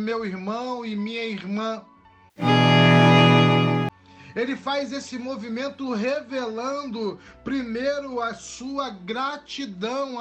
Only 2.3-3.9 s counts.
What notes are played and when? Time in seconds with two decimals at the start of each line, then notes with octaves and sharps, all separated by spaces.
2.41 B2 E3 D4 G#4